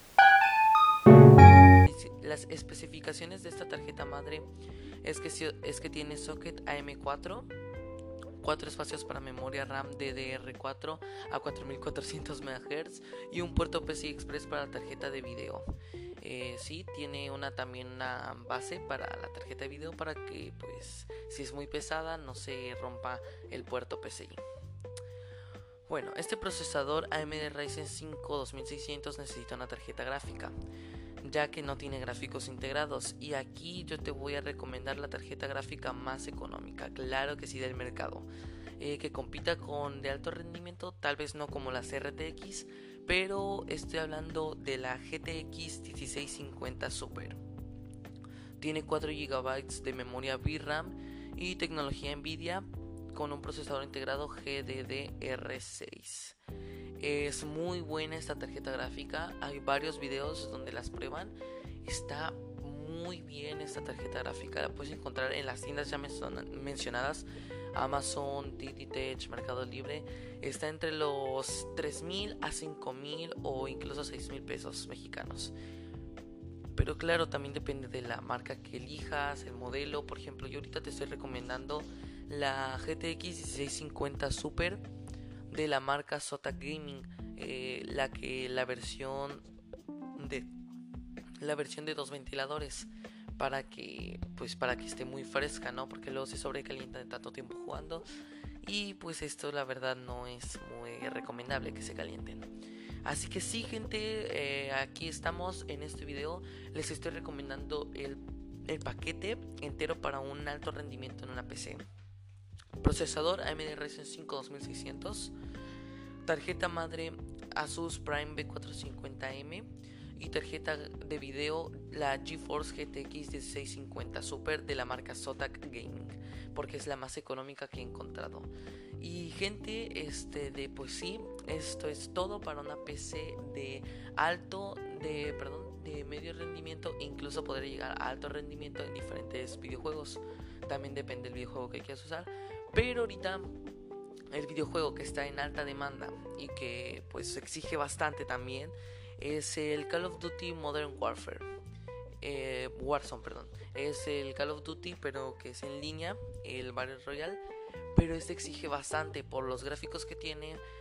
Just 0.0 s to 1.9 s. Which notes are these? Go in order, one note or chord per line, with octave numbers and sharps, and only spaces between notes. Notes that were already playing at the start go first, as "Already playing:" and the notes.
G5 F#6 G#6
A5 D#7
D#6
A#2 C#3 A3 F#4 F#5
F#2 C#4 G#5 A#6 D7